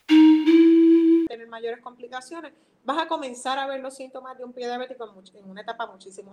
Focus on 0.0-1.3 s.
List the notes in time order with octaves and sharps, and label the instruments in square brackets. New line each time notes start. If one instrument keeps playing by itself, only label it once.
[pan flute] D#4
E4